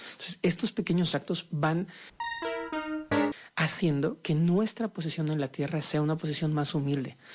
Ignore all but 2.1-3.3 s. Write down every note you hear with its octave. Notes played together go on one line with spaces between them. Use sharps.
A#5 A#6
E4 A#4
D#4 F6
G#2 G#3 D4 A#4 C#5 B6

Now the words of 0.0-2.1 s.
Entonces, estos pequeños actos van